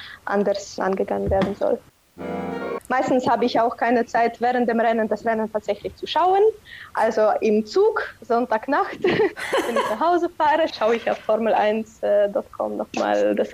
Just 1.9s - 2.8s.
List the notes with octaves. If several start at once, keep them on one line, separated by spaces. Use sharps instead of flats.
F2 E3 G3 A#3
A#4
E3 G3 A#3 C#5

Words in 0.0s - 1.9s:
anders angegangen werden soll.